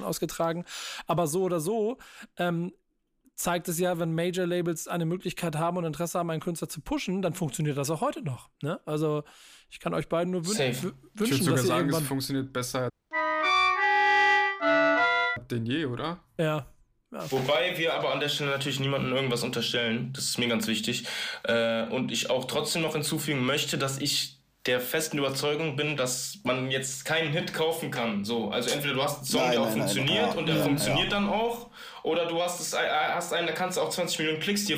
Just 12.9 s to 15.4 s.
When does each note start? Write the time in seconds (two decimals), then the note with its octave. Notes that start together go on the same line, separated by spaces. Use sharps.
13.13 D#4 B5
13.43 F#4 D6
13.77 G4 G#5
14.61 D4 E5
14.96 B4 F5